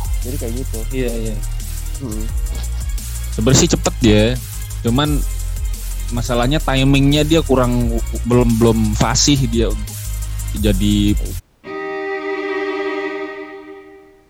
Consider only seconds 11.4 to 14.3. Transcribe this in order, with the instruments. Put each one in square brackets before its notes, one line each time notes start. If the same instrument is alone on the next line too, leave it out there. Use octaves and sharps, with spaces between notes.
[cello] D#4 G4